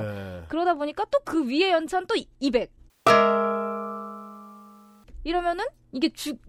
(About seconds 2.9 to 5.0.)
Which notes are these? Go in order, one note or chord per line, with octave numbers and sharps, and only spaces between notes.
G#3 A#4 E5 D6 E6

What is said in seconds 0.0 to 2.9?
네. 그러다 보니까 또 그 위에 연차는 또 200.